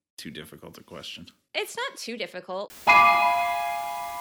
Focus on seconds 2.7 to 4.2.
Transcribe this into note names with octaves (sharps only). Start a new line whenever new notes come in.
F5 G#5 B5 D6 C7 D#7